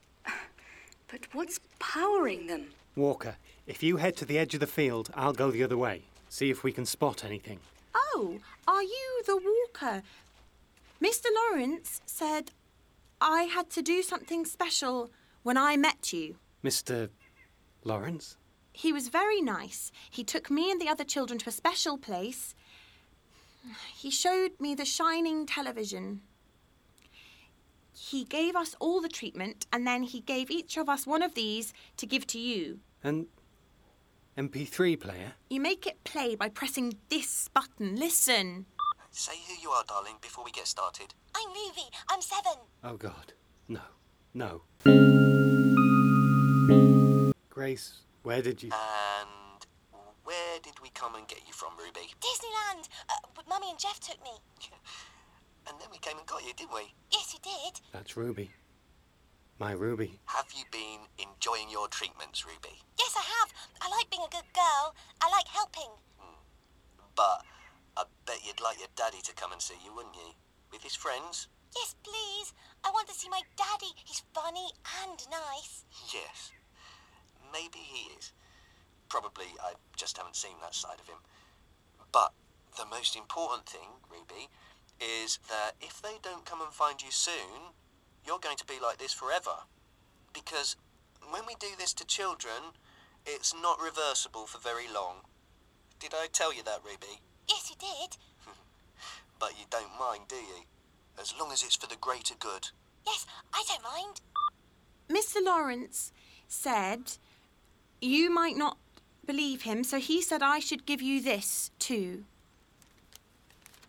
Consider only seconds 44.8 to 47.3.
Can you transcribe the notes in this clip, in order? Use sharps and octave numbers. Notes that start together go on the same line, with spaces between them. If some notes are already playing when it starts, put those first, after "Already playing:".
C#3 G#3 C4 F6
D#6
C#3 G#3 C4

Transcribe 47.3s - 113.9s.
Grace, where did you. And where did we come and get you from, Ruby? Disneyland. Uh, Mummy and Jeff took me. And then we came and got you, didn't we? Yes, you did. That's Ruby. My Ruby. Have you been enjoying your treatments, Ruby? Yes, I have. I like being a good girl. I like helping. But I bet you'd like your daddy to come and see you, wouldn't you? With his friends? Yes, please. I want to see my daddy. He's funny and nice. Yes. Maybe he is. Probably I just haven't seen that side of him. But the most important thing, Ruby, is that if they don't come and find you soon, you're going to be like this forever. Because when we do this to children, it's not reversible for very long. Did I tell you that, Ruby? Yes, you did. But you don't mind, do you? As long as it's for the greater good. Yes, I don't mind. Mr. Lawrence said you might not believe him, so he said I should give you this too.